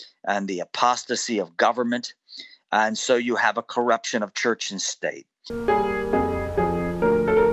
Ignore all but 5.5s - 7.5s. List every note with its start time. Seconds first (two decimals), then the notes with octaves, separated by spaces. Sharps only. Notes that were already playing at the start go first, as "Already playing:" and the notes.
Already playing: A#3
5.68 G3 G#4
6.13 F2 G#4
6.57 F3 G#4
7.02 D2 A#4
7.28 A4
7.37 A#4